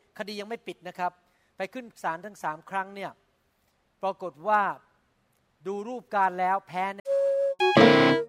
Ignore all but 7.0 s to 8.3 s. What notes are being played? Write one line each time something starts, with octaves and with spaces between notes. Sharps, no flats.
C#5
F#4 G#5
A2 D3 A#3 C4 E4 A#4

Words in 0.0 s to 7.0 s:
คดียังไม่ปิดนะครับไปขึ้นศาลทั้งสามครั้งเนี่ยปรากฏว่าดูรูปการแล้วแพ้